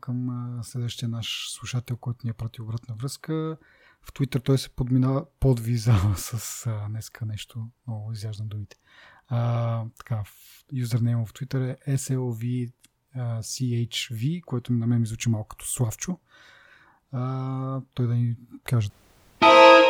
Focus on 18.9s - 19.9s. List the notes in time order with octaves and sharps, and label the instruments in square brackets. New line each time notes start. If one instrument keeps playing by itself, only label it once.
[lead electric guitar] E4 [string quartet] A#4 C5 [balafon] E5 A5 [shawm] D#6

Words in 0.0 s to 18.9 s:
към следващия наш слушател, който ни е прати обратна връзка. В Twitter той се подминава, подвизава с а, днеска нещо, много изяждам думите. А, така, юзернейм в Twitter е SLVCHV, което на мен ми звучи малко като Славчо. А, той да ни каже